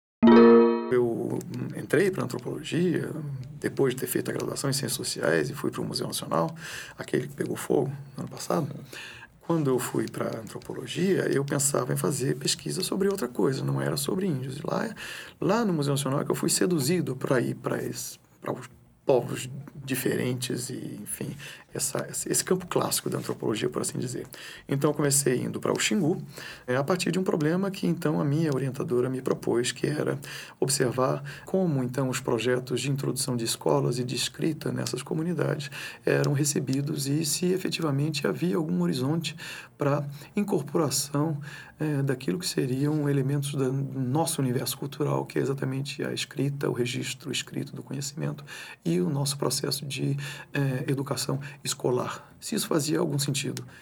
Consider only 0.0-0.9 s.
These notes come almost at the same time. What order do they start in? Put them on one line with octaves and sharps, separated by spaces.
A#3 F4 G#4 A#4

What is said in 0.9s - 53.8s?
eu entrei para antropologia, depois de ter feito a graduação em ciências sociais e fui para o Museu Nacional, aquele que pegou fogo no ano passado, quando eu fui para antropologia, eu pensava em fazer pesquisa sobre outra coisa, não era sobre índios. Lá, lá no Museu Nacional é que eu fui seduzido para ir para os povos diferentes e, enfim, essa, esse campo clássico da antropologia, por assim dizer. Então, comecei indo para o Xingu, é, a partir de um problema que, então, a minha orientadora me propôs, que era observar como, então, os projetos de introdução de escolas e de escrita nessas comunidades eram recebidos e se efetivamente havia algum horizonte para incorporação é, daquilo que seriam elementos do nosso universo cultural, que é exatamente a escrita, o registro escrito do conhecimento e o nosso processo de é, educação escolar, se isso fazia algum sentido